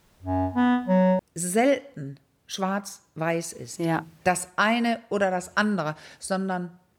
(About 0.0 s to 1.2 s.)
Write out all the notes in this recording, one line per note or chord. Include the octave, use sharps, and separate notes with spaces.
F#2
B3
F#3